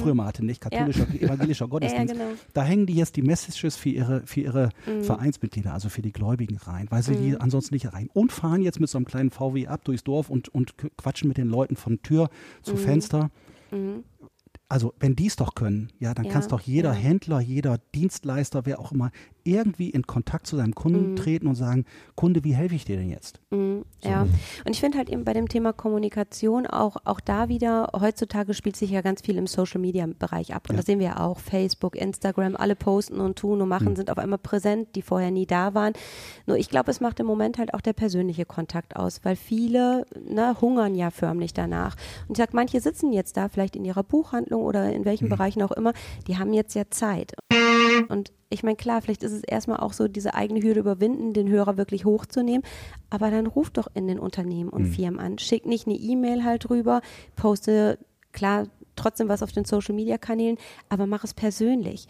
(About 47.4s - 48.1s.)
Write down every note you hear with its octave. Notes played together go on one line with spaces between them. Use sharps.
A#3